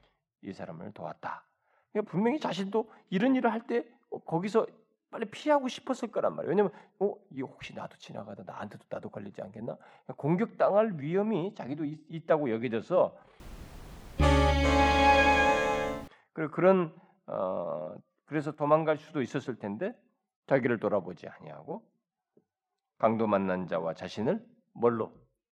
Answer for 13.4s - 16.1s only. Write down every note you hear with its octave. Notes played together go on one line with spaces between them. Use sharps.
D2 C#4 D4 G#4
D3 A3 C5 G#5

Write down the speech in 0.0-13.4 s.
이 사람을 도왔다. 그러니까 분명히 자신도 이런 일을 할 때 거기서 빨리 피하고 싶었을 거란 말이에요. 왜냐면 어, 이 혹시 나도 지나가다 나한테도 나도 걸리지 않겠나? 공격당할 위험이 자기도 있, 다고 여겨져서